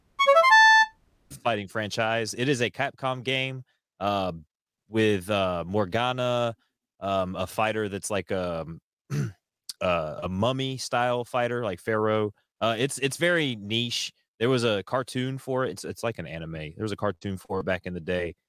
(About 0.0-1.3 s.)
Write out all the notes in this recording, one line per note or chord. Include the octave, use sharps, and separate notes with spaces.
C#6
C#5
E5
C6
A5